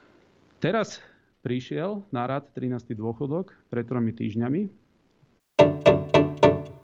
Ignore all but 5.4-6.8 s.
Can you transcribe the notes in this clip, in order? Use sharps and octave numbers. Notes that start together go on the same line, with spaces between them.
F#2 D3 A3 D4
F#2 D3 A3 D4
F#2 D3 A3 D4
F#2 D3 A3 D4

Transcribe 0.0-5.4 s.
Teraz prišiel na rad 13. dôchodok pred tromi týždňami.